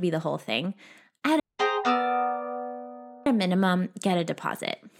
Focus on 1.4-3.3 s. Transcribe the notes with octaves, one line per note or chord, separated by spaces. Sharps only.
G#4 C5 G5 A#5
B3 A#4 D5 E6